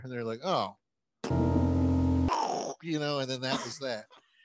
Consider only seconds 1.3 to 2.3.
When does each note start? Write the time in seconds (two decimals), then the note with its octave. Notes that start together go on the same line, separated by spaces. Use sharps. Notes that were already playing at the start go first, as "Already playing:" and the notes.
Already playing: F1 E3 A#4 A#5
1.40 F2
1.56 F2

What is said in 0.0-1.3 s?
And they're like, oh,